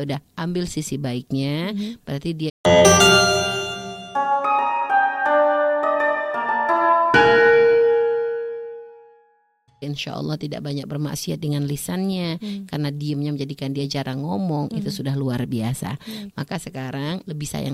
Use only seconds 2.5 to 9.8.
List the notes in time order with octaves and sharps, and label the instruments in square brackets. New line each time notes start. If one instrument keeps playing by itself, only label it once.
[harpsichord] F2
G4
F5
[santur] C#4
D#6
A#5
G5
D4
D#5
D5
A#3
A5
E4
[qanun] A#4 [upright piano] G#5 F#6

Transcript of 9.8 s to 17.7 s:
insya Allah tidak banyak bermaksiat dengan lisannya. Karena diamnya menjadikan dia jarang ngomong itu sudah luar biasa. Maka sekarang lebih sayang